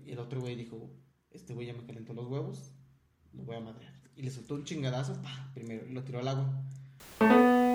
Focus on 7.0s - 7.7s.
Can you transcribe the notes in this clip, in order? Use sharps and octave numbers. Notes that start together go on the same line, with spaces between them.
A3
B3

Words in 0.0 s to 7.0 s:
Y el otro güey dijo, este güey ya me calentó los huevos, lo voy a madrear. Y le soltó un chingadazo, pa, primero, y lo tiró al agua.